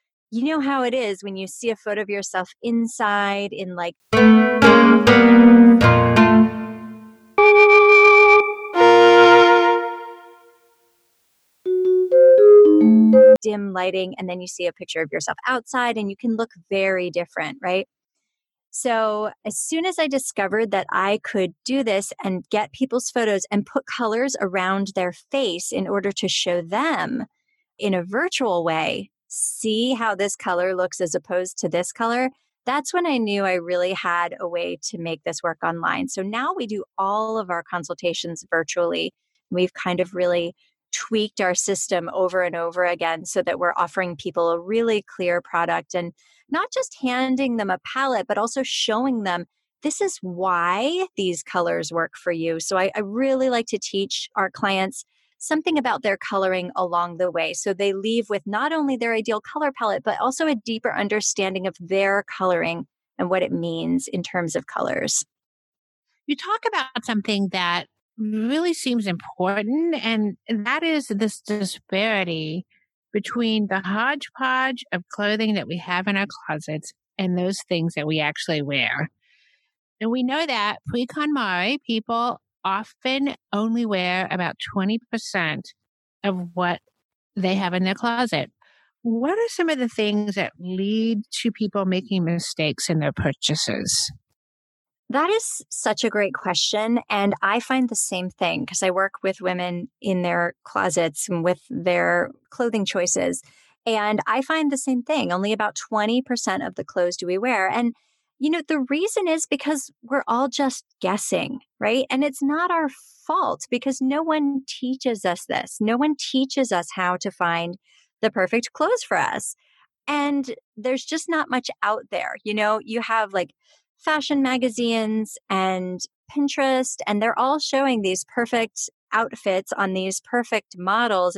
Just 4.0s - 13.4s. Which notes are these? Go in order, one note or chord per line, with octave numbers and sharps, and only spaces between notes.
A3 B3
G#3 A#3 C#4
G3 A#3 B3
F2 A#2 F4
A3 F4
G#4 D6
F4 A#4
F#4
F#4
C5
G#4
D#4
A3
C5